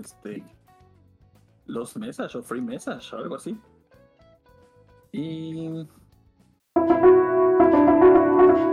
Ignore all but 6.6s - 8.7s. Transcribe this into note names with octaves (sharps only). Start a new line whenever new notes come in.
E4
E4
F#4
E4
D4
E4
F#4
E4
F#4
E4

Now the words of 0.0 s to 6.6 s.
Este. Los Message o Free Message o algo así. Y.